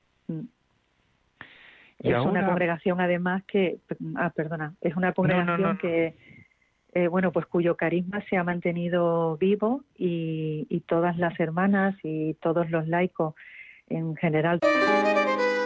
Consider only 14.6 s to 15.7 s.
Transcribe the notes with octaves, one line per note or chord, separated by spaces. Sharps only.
D#4 D5 D#5
C4 C5
G4
G#3 G#4
D#5
D5
C5
B4